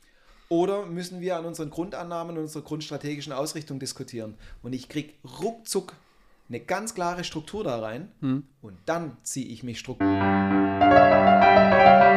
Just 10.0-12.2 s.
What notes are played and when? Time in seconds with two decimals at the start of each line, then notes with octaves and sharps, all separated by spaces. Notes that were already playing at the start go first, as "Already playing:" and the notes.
Already playing: G2
10.21 G3
10.50 G2
10.80 G2 F5
10.91 C#5
10.96 E5
11.11 G3 E5
11.27 F5
11.41 G3 G5
11.56 E5
11.71 G3 C#5
11.79 G5
11.86 F5
12.01 G3